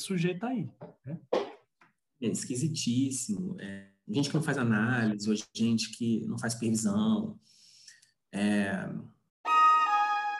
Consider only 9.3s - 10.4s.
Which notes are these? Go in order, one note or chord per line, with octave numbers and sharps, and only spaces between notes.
A#5 D#6
G#5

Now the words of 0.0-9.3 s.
sujeito aí? Né? É esquisitíssimo. É, gente que não faz análise, ou gente que não faz previsão, é,